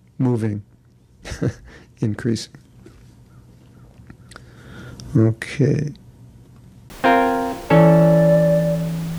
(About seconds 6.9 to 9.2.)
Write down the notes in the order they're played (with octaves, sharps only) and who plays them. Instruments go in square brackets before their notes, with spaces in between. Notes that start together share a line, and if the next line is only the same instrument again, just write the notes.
[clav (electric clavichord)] C4 F4 A#4 [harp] G#6
[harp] E3 [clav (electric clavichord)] C#4 A4 [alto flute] D5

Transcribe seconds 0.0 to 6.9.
moving, increasing. Okay.